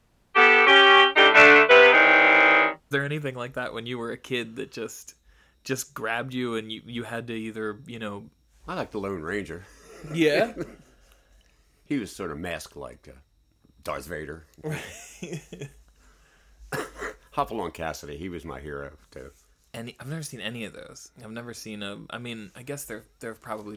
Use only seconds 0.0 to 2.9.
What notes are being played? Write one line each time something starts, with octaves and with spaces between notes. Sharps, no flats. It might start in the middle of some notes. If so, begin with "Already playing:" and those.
B3 G4 A4
C#4 G4
A2 D3 D4 D#4 G4
D3 A3 D4
C3 B3 B4
D#3 E3 G3 C4 D#4 C#5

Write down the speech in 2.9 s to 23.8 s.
there anything like that when you were a kid that just just grabbed you and you you had to either you know I like the Lone Ranger. yeah He was sort of masked like uh, Darth Vader. Hopalong Cassidy, he was my hero too. Any I've never seen any of those. I've never seen a. I mean, I guess there there have probably